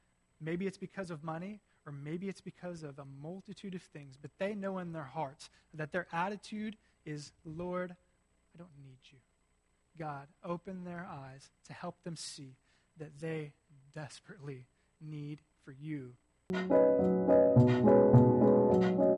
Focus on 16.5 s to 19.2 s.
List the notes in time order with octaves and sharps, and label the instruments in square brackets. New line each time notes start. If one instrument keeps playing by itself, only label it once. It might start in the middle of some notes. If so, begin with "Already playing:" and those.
Already playing: [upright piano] F#3
C#4 B4 D#5
F#3
C#4 B4 D#5
B2
G#3 C#4 B4
B2
G#3 C#4 B4
F#3
C#4 F#4 D#5